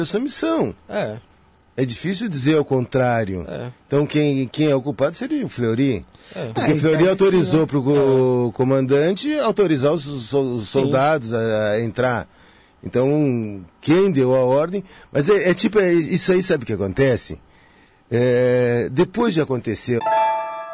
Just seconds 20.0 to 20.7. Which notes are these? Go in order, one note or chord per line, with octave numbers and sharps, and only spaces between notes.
A5
E5
G#6
D6